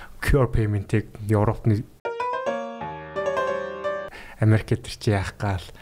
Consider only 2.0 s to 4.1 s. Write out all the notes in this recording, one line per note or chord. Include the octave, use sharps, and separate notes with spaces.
A#4
B4
C5
A#3 C#5
D#2
G3 D5
C#5
C5
G3 C#5
D5